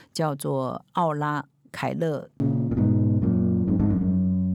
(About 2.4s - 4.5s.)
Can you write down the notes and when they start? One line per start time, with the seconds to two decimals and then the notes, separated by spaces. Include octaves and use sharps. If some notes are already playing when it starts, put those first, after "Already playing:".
Already playing: A#2 C#3
2.71 A#2
2.77 G#2 B2
3.22 F#2 A#2
3.68 F2 G#2
3.80 F2 G#2
3.90 F#2
4.01 F#2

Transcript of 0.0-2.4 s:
叫做奥拉凯勒。